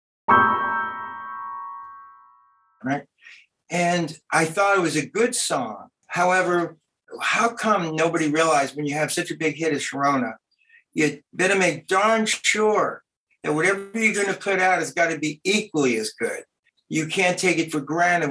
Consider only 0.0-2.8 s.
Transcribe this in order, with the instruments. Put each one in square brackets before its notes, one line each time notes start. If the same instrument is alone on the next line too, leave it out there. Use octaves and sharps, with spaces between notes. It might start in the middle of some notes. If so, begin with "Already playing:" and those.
[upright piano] A#5 B5 C#6 D#6 E6 G6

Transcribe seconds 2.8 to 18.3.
right? And I thought it was a good song. However, how come nobody realized when you have such a big hit as Sharona, you better make darn sure that whatever you're going to put out has got to be equally as good. You can't take it for granted.